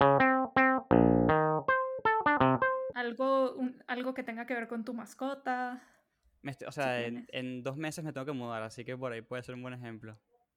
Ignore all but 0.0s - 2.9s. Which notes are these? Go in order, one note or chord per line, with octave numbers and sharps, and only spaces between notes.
C#3
C4
C4
A#1
D#3
C5
A4
D4
C3
C5